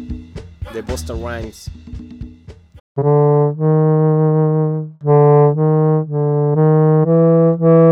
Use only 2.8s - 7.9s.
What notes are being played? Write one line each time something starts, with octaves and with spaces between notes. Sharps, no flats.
C#3
D3
D#3
D3
D#3
D3
D#3
E3
E3